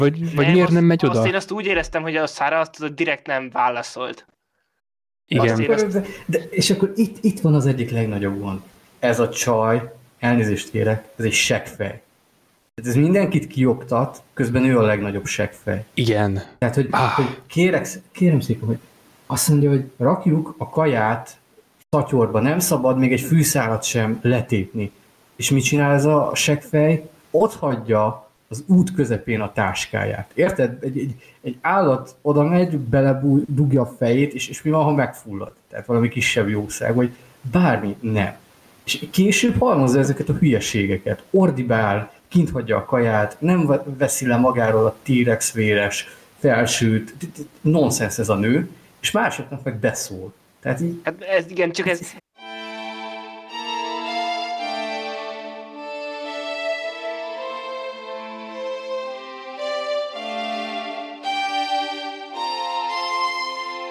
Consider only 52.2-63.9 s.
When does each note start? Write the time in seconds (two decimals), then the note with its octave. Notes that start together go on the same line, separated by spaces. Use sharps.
52.39 A3 E4 A4 G5
53.50 A#3 E4 A4 A#5
54.05 F5
54.60 A3 D4 A4 G5
55.71 D4 A4
56.26 E5
56.82 A#3 E4 A4
57.36 C5
57.91 A3 E4 A4
58.47 C5
59.03 C4 G4
59.58 D5
60.13 A3 D4 G4 F5
61.23 D4 G4 G5
62.34 C4 F4 A4 A#5
62.90 C6
63.44 C4 F4 A4